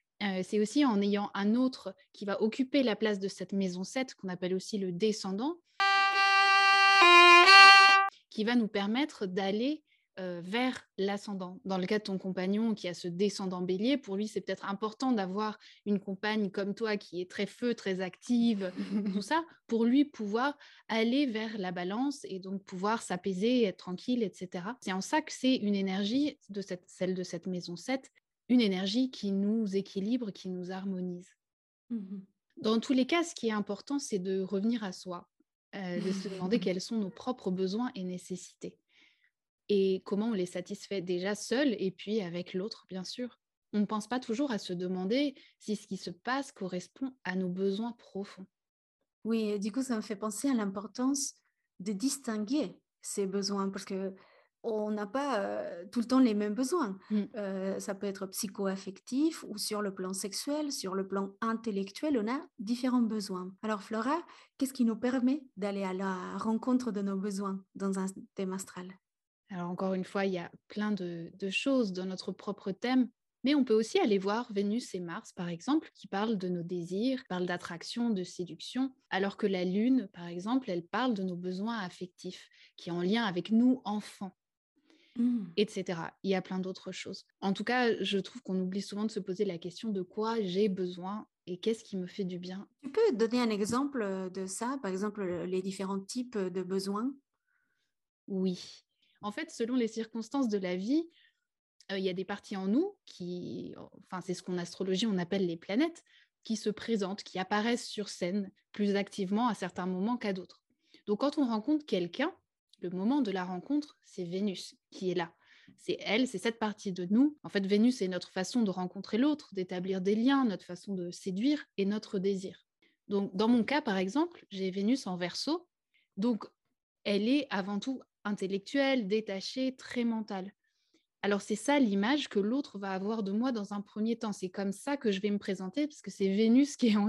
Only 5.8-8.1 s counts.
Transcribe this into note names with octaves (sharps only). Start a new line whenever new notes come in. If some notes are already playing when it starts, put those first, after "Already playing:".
Already playing: G4
G4
F4
G4